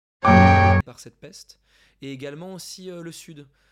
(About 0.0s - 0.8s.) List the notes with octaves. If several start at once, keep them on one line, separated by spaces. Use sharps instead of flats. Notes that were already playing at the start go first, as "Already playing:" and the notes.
D#1 F#2 F#3 C#5 G5 D6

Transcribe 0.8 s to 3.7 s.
par cette peste et également aussi le sud.